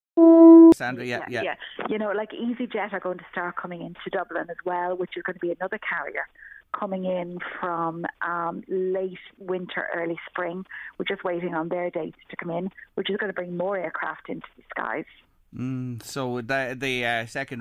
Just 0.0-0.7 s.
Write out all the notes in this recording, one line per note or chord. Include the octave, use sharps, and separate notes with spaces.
E4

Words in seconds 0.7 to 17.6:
Sandra. Yeah, yeah. yeah. yeah. You know, like EasyJet are going to start coming into Dublin as well, which is going to be another carrier coming in from um, late winter, early spring. We're just waiting on their dates to come in, which is going to bring more aircraft into the skies. Mm, so the the uh, second